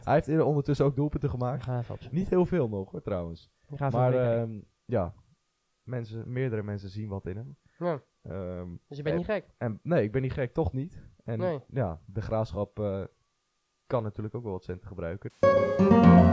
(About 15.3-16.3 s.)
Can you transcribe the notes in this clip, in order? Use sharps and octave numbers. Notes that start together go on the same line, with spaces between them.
C#5
G#4
G3
A#3
F2
E5